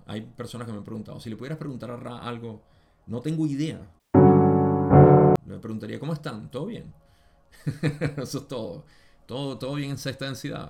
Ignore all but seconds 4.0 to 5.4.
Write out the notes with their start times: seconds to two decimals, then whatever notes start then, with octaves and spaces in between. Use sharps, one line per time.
4.14 G2 D3 F#3 C#4
4.90 F#1 F#2 D3 F#3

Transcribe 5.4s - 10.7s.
Le preguntaría, ¿cómo están? ¿Todo bien? Eso es todo. Todo. Todo bien en sexta densidad.